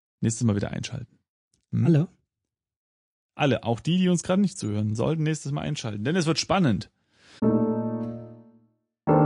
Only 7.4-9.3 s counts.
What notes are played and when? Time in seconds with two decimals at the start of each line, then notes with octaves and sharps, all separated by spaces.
7.42 A#2 A3 D#4 A4
9.07 D#3 A#3 D4 A4 C5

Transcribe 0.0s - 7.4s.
nächstes Mal wieder einschalten. Hm? Alle. Alle, auch die, die uns gerade nicht zuhören, sollten nächstes Mal einschalten. Denn es wird spannend,